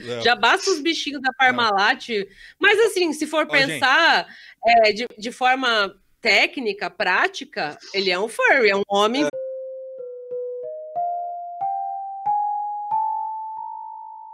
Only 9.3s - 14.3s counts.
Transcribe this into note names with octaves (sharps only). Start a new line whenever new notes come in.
C5
B4
B4
D#5
F5
G5
G#5
A5
A#5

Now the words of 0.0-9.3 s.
Não. Já basta os bichinhos da Parmalat. Mas assim, se for Ó, pensar é, de, de forma técnica, prática, ele é um furry, é um homem É.